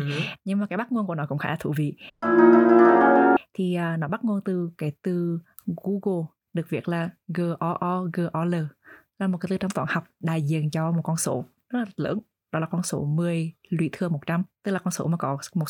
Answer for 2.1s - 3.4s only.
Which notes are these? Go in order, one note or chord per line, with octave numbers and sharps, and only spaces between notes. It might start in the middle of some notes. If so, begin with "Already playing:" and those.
A#2 F3 E4
D#4
A#2 E4
F3
E4
D4
C#3 F#3 D#4
C#4
C#3 F#3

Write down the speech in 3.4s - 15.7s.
Thì à, nó bắt nguồn từ cái từ Google được viết là G O O G O L là một cái từ trong toán học đại diện cho một con số rất là lớn đó là con số 10 lũy thừa 100 tức là con số mà có một